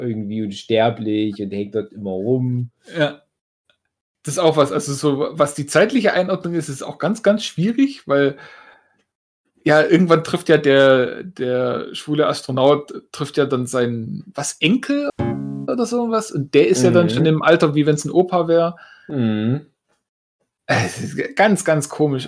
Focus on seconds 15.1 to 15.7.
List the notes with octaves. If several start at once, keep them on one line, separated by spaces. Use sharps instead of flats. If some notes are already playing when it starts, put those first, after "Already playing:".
A#2 C#3 G#3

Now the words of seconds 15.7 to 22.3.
oder sowas und der ist ja dann Mhm. schon im Alter, wie wenn es ein Opa wäre. Mhm. Es ist ganz, ganz komisch